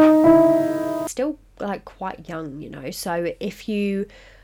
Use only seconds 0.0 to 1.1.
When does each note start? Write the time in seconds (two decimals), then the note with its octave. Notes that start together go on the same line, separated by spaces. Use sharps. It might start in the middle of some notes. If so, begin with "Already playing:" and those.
Already playing: D#4
0.24 E4